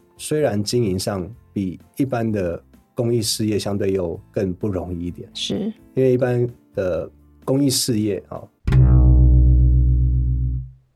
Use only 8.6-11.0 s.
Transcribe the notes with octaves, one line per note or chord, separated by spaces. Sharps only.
B1 C3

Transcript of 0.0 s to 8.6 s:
虽然经营上比一般的公益事业相对又更不容易一点，是因为一般的公益事业啊，